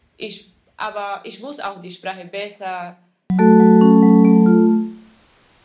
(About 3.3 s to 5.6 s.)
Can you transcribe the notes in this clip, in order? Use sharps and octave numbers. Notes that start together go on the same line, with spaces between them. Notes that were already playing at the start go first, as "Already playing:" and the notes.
Already playing: F#3
A3 F#4 A4
F#3
C#4
F#3
A3
F4